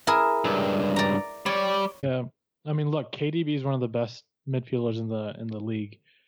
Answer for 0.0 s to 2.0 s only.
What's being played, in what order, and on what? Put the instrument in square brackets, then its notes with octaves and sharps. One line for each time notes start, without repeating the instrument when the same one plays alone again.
[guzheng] E4 G#4 A#4
[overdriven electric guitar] C#2 G2
[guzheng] D5 A#5
[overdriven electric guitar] G3 D5 [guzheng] C#5